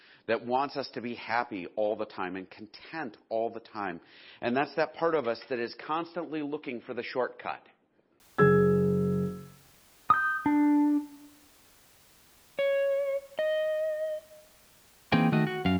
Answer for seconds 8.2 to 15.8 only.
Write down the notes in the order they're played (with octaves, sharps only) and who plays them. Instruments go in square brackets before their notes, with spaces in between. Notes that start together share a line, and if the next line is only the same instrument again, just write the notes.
[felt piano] F#1 G#4 E6 G#6
[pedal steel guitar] D#6 G6
D4
[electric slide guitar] C#5
D#5
[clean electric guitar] E3 A#3 C4 D#4 G#4 G5
D#3 A3 F#4 D#5
F#4
F#2 F5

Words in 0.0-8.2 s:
that wants us to be happy all the time and content all the time. And that's that part of us that is constantly looking for the shortcut.